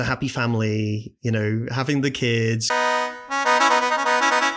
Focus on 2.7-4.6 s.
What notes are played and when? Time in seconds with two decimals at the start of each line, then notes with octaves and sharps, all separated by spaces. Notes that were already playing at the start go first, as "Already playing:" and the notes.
Already playing: B3 D#4
3.30 C#4
3.45 B3 D#4
3.60 C#4 E4
3.70 B3 D#4
3.81 B3
3.90 D#4
3.97 C#4
4.05 B3 D#4
4.21 C#4 E4
4.30 B3 D#4
4.41 C#4 E4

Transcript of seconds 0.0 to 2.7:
happy family you know having the kids